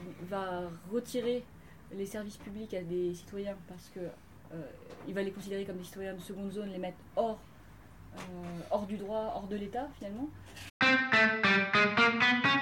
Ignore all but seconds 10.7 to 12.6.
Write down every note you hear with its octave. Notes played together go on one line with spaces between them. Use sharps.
C4
A3
G3
G#3
A#3
B3
C#4